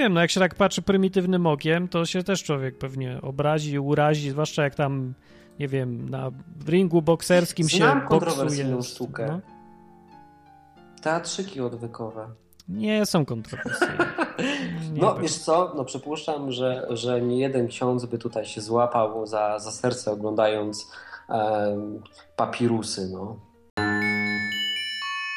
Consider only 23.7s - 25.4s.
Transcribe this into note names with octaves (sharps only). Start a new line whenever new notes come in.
G#2 A6
C#7
A6
F#7
D7
C#6